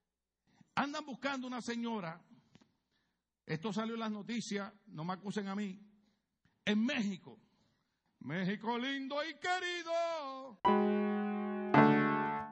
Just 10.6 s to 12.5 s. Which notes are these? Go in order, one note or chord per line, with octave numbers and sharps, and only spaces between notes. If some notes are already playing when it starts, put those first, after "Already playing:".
G#3 F#4 G5 B5
D3 A3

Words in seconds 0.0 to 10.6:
andan buscando una señora, esto salió en las noticias, no me acusen a mí, en México. México lindo y querido,